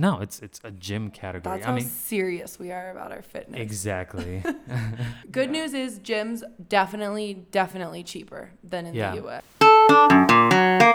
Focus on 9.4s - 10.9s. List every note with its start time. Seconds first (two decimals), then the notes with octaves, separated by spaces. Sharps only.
9.61 A4
9.89 D4
10.10 F#2
10.29 A#2
10.51 F#3
10.80 A#3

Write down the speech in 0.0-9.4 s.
no, it's it's a gym category. That's I how mean, serious we are about our fitness. exactly. Good news is gyms definitely, definitely cheaper than in yeah, the US.